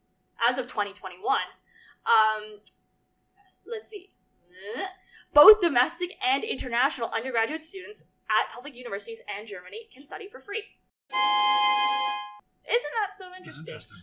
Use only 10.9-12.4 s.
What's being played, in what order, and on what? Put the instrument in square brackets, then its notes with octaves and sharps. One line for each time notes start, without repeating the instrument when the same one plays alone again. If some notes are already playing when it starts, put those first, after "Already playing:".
[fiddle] G#5 C6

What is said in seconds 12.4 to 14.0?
Isn't that so interesting? interesting.